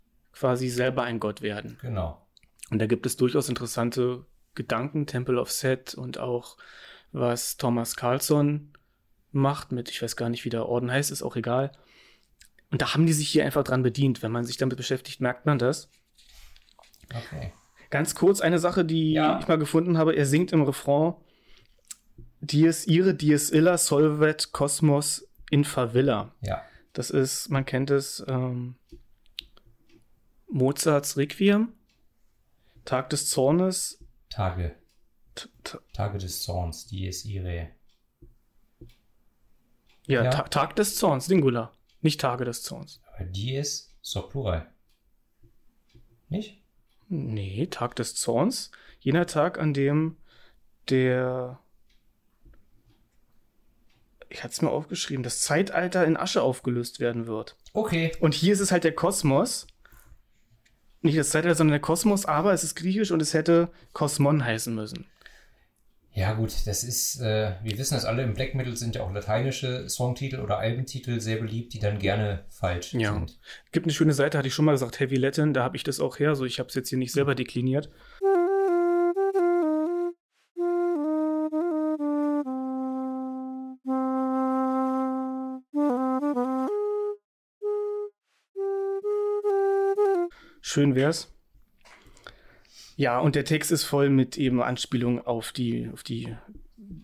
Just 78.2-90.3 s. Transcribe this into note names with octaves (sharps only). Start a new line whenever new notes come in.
G4
F4
G4
F4
G4
G4
F4
D#4
F4
F4
D4
D#4
D#4
F4
D#4
D4
C4
C4
D4
B3
C4
D4
B3
C4
G#4
G#4
G4
G#4
G#4
G4
G#4
G4
F4